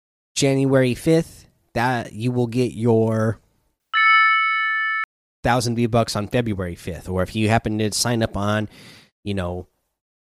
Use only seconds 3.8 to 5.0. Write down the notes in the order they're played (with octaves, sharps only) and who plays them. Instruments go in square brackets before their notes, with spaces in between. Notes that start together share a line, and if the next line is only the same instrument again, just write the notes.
[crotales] E6 A6 C#7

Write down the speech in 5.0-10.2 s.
thousand V bucks on February fifth, or if you happen to sign up on, you know,